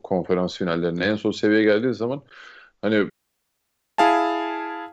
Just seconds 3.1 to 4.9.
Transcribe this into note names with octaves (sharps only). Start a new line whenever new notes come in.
E4 G#4 F5 G#5 A5